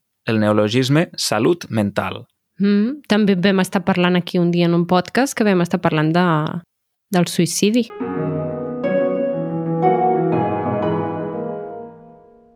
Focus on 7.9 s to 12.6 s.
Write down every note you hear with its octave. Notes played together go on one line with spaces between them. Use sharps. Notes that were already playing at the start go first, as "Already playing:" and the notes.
Already playing: G#4
F#2
D#3
B3
B3
B3
F#3 C#4 C#5
B3
B3
E3
E3
E3
A#3 F#4 F#5
A#3
E3
G#2 G#4 G#5
G#3
G#2
E3 B4 B5
E3
G#3
A#3